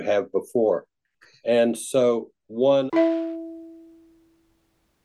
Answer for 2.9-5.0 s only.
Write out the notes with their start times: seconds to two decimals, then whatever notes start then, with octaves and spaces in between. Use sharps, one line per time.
2.93 E4 E5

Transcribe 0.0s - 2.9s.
have before? And so, one,